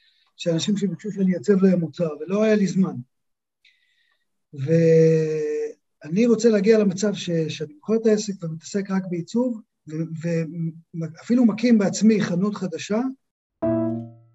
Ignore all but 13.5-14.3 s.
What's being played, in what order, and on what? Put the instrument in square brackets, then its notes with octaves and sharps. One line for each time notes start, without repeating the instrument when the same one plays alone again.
[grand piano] A#2 E4 E5